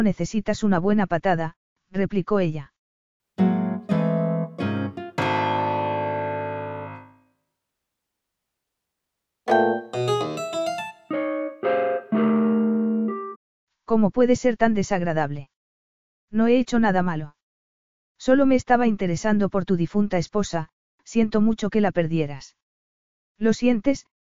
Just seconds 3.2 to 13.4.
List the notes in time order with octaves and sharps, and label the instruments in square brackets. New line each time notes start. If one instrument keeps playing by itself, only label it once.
[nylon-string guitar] A2 F#3 G#3 A#3 F#4 F#5
E3 G#3 A3 C4 A4 D#5
G#2 C3 C#4 F4 A#4 C#5
F4
[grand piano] G#1 [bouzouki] A3 D4
[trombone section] A#2 A3 [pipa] B3 D#5 G5
[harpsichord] B2
G#4
D#2
E5
E4
F5
A5
[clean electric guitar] D#4 C#5
G4 G#4 C5 F5
A3 D#4 G4 A#4
G4